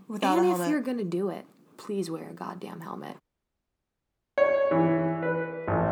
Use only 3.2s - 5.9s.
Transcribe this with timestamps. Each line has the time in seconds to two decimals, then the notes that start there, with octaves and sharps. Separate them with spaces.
4.38 C#5
4.71 E3
5.23 B4
5.68 A1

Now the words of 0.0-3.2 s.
Without a and if you're gonna do it, please wear a goddamn helmet.